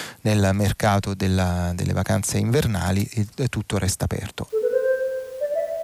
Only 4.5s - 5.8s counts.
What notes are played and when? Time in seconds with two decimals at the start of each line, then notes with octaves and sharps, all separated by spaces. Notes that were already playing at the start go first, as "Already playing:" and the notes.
4.53 A4
4.62 B4
4.72 C5
5.41 D5
5.55 E5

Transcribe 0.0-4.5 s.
nel mercato della, delle vacanze invernali e, tutto resta aperto.